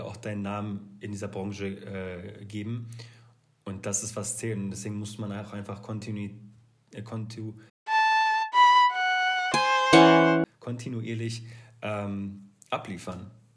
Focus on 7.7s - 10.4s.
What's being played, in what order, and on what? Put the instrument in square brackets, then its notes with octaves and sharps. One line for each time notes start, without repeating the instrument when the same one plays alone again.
[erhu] A5
B5
F#5
[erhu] C5 [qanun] G#5
[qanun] E3 C#4 F#5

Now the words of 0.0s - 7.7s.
auch deinen Namen in dieser Branche äh, geben. Und das ist was zählt. Und deswegen muss man auch einfach kontinu, äh, kontinu,